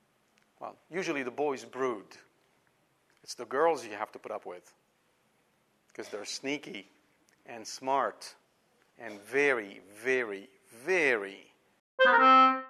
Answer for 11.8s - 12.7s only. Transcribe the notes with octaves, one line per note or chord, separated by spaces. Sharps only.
C5
B3
A#4
C4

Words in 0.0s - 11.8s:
Well, usually the boys brood. It's the girls you have to put up with because they're sneaky and smart and very, very, very